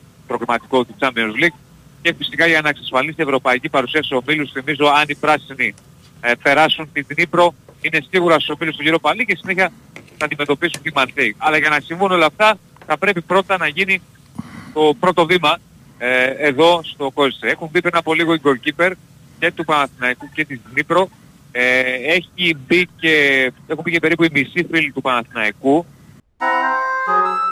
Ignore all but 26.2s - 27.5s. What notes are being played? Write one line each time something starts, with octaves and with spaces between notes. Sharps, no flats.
C4 E4 F#5 A#5
C5
F#3 G#4
E6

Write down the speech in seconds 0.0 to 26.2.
προγραμματικό του Champions League και φυσικά για να εξασφαλίσει η ευρωπαϊκή παρουσία στους ομίλους. Θυμίζω αν οι πράσινοι ε, περάσουν την Δνήπρο είναι σίγουρα στους ομίλους του Europa League και συνέχεια θα αντιμετωπίσουν τη Μαρσέη. Αλλά για να συμβούν όλα αυτά θα πρέπει πρώτα να γίνει το πρώτο βήμα ε, εδώ στο Κόζησε. Έχουν μπει πριν από λίγο οι goalkeeper και του Παναθηναϊκού και της Δνήπρο. Ε, έχει μπει και, έχουν μπει και περίπου οι μισοί φίλοι του Παναθηναϊκού.